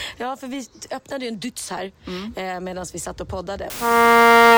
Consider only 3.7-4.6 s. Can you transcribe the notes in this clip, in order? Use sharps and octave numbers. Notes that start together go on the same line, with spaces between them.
A#3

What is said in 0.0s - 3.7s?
Ja, för vi öppnade ju en dyts här Mm. eh, medan vi satt och poddade.